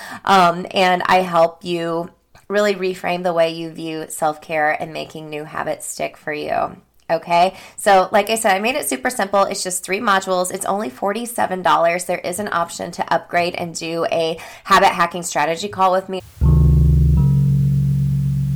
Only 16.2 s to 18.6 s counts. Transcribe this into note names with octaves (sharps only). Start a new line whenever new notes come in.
C#2 C3 D#3
C#3 F#3